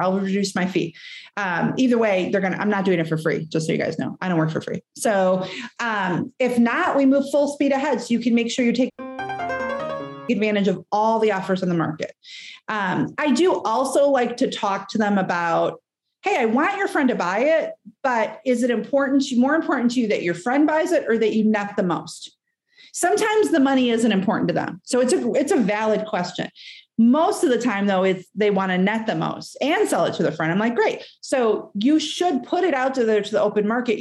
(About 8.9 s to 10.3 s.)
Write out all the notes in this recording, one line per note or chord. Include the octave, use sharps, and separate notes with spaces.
C4
C3 G5
G5
F2 F5
C5
A#3 C5
C#5
D#3 D#5
C#5
C#3